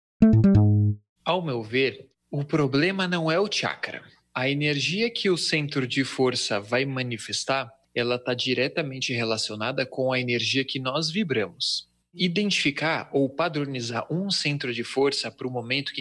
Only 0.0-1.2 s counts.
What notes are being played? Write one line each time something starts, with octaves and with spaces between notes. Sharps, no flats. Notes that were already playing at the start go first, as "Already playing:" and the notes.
A3
A2
G3
G#2